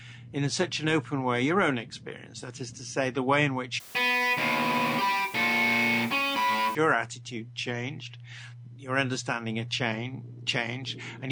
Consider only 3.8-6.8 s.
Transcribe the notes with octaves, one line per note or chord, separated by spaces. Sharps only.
B3
D#2 B2
G4 B5
A#2 A4
C#4
A2 B5